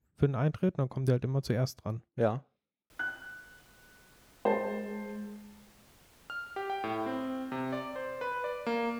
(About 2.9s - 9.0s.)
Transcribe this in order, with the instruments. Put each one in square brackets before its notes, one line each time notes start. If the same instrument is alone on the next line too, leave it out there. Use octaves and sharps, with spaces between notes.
[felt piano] F#6
[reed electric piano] G#3 [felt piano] C5 A5
[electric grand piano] F6
G4
G5
A2
C4
C3
D5
C5
B4
D5
A#3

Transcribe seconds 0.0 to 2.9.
für den Eintritt. Und dann kommen die halt immer zuerst dran. Ja.